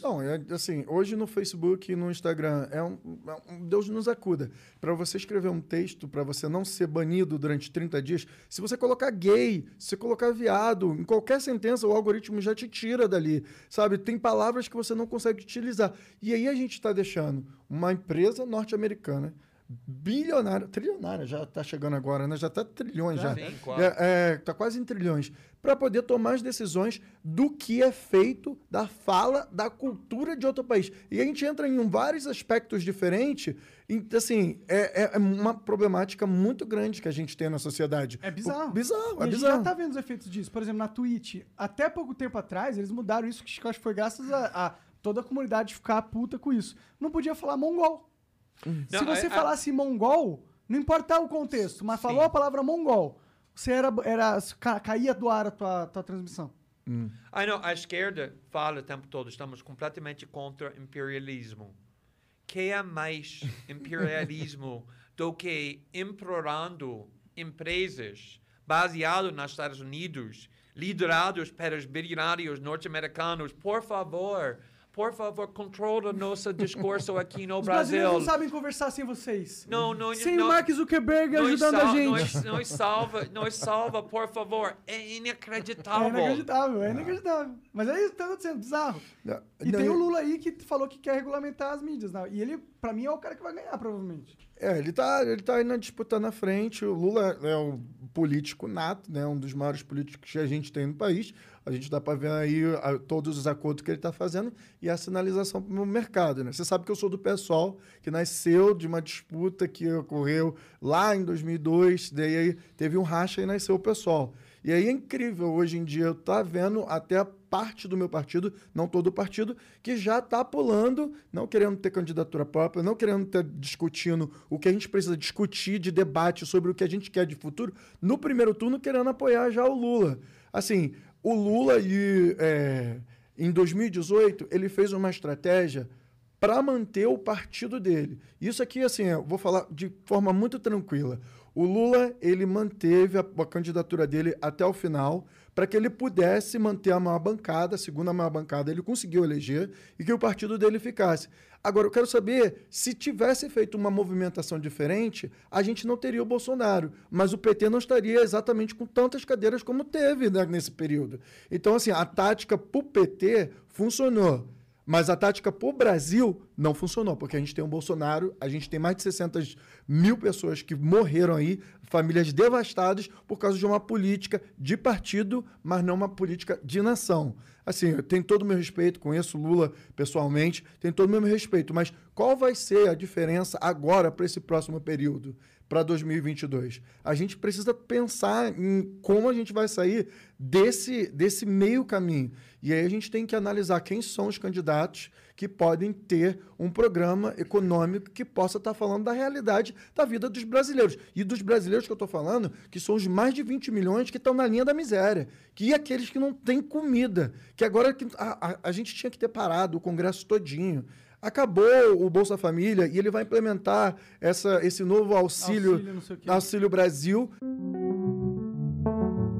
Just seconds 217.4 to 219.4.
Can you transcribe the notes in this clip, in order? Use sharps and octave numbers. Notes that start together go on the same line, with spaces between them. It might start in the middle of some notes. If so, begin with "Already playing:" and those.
C4
F#3
F#4
G3
C3
D2
A3
D3
E2
A3
F#3
A2